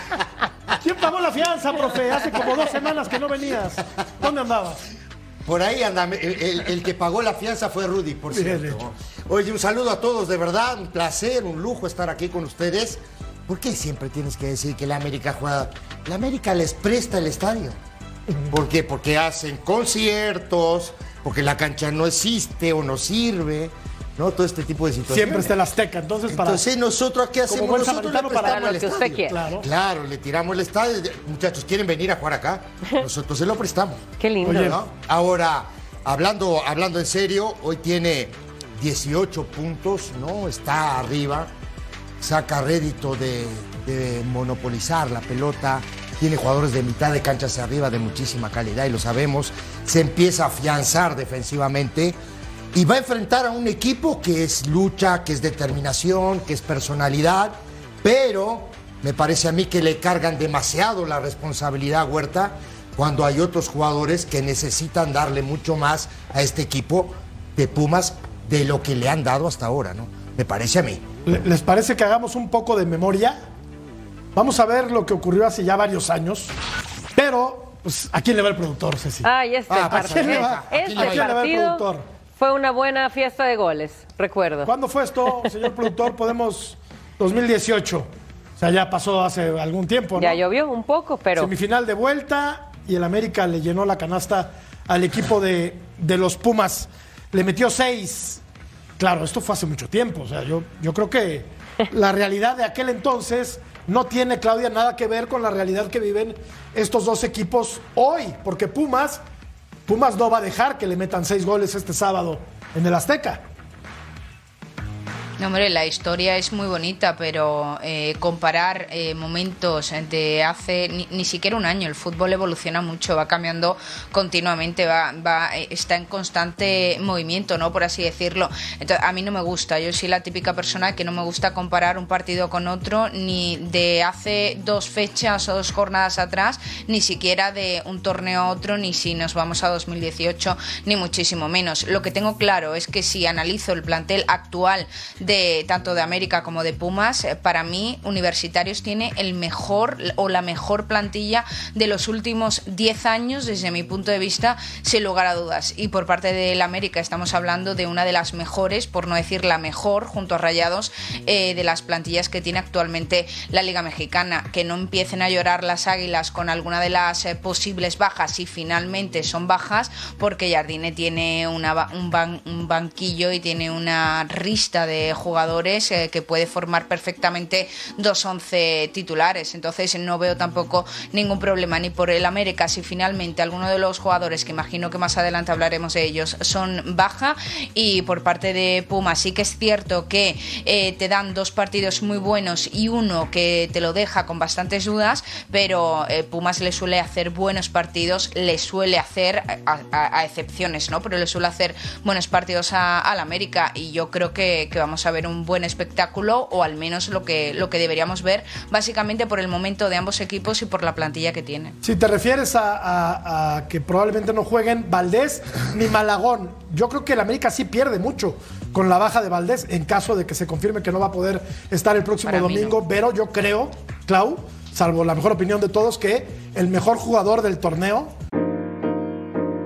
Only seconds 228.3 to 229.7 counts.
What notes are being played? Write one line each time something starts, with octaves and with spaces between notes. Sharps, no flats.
G2 F3 A#3 D#4
G2 F3 A#3 D#4
G2 F3 A#3 D#4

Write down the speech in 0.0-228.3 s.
¿Quién pagó la fianza, profe? Hace como dos semanas que no venías. ¿Dónde andabas? Por ahí anda, el, que pagó la fianza fue Rudy, por cierto. Oye, un saludo a todos, de verdad, un placer, un lujo estar aquí con ustedes. ¿Por qué siempre tienes que decir que la América juega? La América les presta el estadio. ¿Por qué? Porque hacen conciertos, porque la cancha no existe o no sirve. ¿No? Todo este tipo de situaciones. Siempre está el Azteca, entonces para... Entonces nosotros, ¿qué hacemos? Nosotros le para lo que usted quiere. Claro. claro. le tiramos el estadio. Muchachos, ¿quieren venir a jugar acá? Nosotros se lo prestamos. Qué lindo. ¿no? Ahora, hablando, hablando en serio, hoy tiene 18 puntos, ¿no? Está arriba, saca rédito de, de monopolizar la pelota, tiene jugadores de mitad de cancha hacia arriba de muchísima calidad y lo sabemos, se empieza a afianzar defensivamente y va a enfrentar a un equipo que es lucha, que es determinación, que es personalidad, pero me parece a mí que le cargan demasiado la responsabilidad a Huerta cuando hay otros jugadores que necesitan darle mucho más a este equipo de Pumas de lo que le han dado hasta ahora, ¿no? Me parece a mí. ¿Les parece que hagamos un poco de memoria? Vamos a ver lo que ocurrió hace ya varios años, pero Pues, ¿a quién le va el productor, Ceci? Ay, este Ah, ¿a partido. quién le va? ¿A Este quién le va? ¿A quién le va el partido productor? Fue una buena fiesta de goles, recuerdo. ¿Cuándo fue esto, señor productor? Podemos 2018. O sea, ya pasó hace algún tiempo, ¿no? Ya llovió un poco, pero Semifinal de vuelta y el América le llenó la canasta al equipo de, de los Pumas. Le metió seis. Claro, esto fue hace mucho tiempo. O sea, yo, yo creo que la realidad de aquel entonces no tiene, Claudia, nada que ver con la realidad que viven estos dos equipos hoy. Porque Pumas, Pumas no va a dejar que le metan seis goles este sábado en el Azteca. No, hombre, la historia es muy bonita, pero eh, comparar eh, momentos de hace ni, siquiera un año, el fútbol evoluciona mucho, va cambiando continuamente, va, va, eh, está en constante movimiento, ¿no? Por así decirlo. Entonces, a mí no me gusta, yo soy la típica persona que no me gusta comparar un partido con otro, ni de hace dos fechas o dos jornadas atrás, ni siquiera de un torneo a otro, ni si nos vamos a 2018, ni muchísimo menos. Lo que tengo claro es que si analizo el plantel actual de tanto de América como de Pumas, eh, para mí Universitarios tiene el mejor o la mejor plantilla de los últimos 10 años desde mi punto de vista, sin lugar a dudas. Y por parte del América estamos hablando de una de las mejores, por no decir la mejor, junto a Rayados, eh, de las plantillas que tiene actualmente la Liga Mexicana. Que no empiecen a llorar las águilas con alguna de las eh, posibles bajas y finalmente son bajas, porque Jardine tiene un banquillo y tiene una rista de jugadores eh, que puede formar perfectamente dos once titulares. Entonces no veo tampoco ningún problema ni por el América si finalmente alguno de los jugadores, que imagino que más adelante hablaremos de ellos, son baja. Y por parte de Pumas sí que es cierto que eh, te dan dos partidos muy buenos y uno que te lo deja con bastantes dudas, pero eh, Pumas le suele hacer buenos partidos, le suele hacer, a, excepciones, ¿no? Pero le suele hacer buenos partidos al América y yo creo que, que vamos a ver un buen espectáculo o al menos lo que, lo que deberíamos ver, básicamente por el momento de ambos equipos y por la plantilla que tiene. Si te refieres a, a- a que probablemente no jueguen Valdés ni Malagón, yo creo que el América sí pierde mucho con la baja de Valdés en caso de que se confirme que no va a poder estar el próximo Para domingo, pero yo creo, Clau, salvo la mejor opinión de todos, que el mejor jugador del torneo